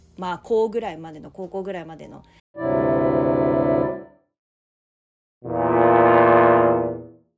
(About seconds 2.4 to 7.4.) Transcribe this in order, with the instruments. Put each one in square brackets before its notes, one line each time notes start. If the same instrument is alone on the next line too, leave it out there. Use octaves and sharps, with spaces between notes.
[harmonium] D2 G2 C3 F#3 E4 D5
[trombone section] E2 A#2